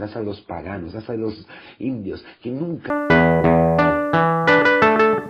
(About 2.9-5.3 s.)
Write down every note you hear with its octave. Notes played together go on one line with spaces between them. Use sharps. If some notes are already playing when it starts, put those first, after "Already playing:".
Already playing: D4
E2 B4
E2
D4
E3
D4 B4
B4
A3 A4
A4